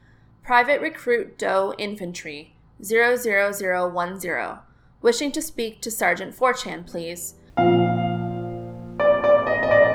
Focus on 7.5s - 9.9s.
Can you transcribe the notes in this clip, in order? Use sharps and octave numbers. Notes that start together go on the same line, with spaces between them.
A#2 F3 F5
D5
D5
D#5
D#5
D5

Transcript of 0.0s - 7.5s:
Private Recruit Doe Infantry 00010, wishing to speak to Sergeant 4chan, please.